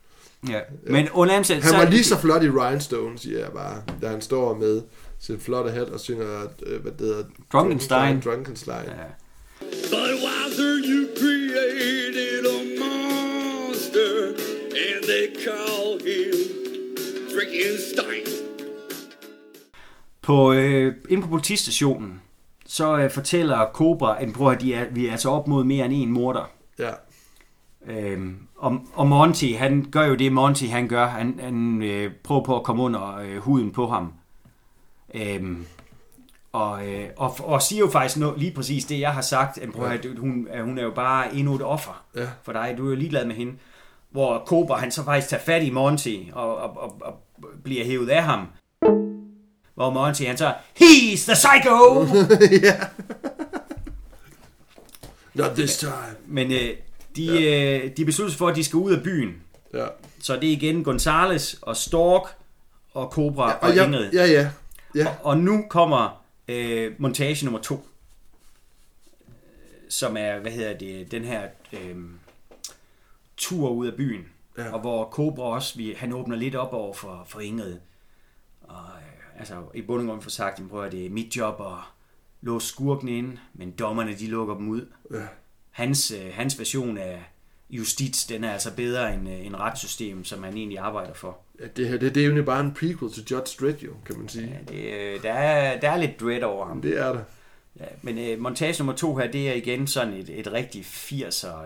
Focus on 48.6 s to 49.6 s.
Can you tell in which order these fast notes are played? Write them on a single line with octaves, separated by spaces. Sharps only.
E4 A4 G#3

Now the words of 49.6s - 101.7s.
Hvor Monty, han så, he's the psycho! Not this time. Men øh, de, ja. øh, de beslutter sig for, at de skal ud af byen. Ja. Så det er igen Gonzales og Stork og Cobra ja, og, Og ja, Ingrid. ja, ja. ja. Og, og nu kommer øh, montage nummer to. Som er, hvad hedder det, den her øh, tur ud af byen. Ja. Og hvor Cobra også, vi, han åbner lidt op over for, for Ingrid. Altså, i bund og grund for sagt, prøv at det er mit job at låse skurken ind, men dommerne, de lukker dem ud. Ja. Hans, øh, hans version af justits, den er altså bedre end, øh, end retssystem, som han egentlig arbejder for. ja det her, det, det er jo bare en prequel til Judge Dredd, jo, kan man sige. Ja, det, øh, der, er, der er lidt dread over ham. Det er der. Ja, men øh, montage nummer to her, det er igen sådan et, et rigtig 80'er